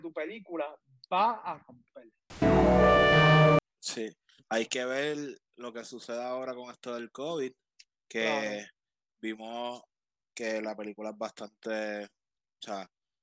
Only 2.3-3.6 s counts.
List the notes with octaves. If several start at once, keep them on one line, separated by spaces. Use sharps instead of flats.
B1 D3 E4 F#4
D5
D#3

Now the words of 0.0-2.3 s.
tu película va a romper.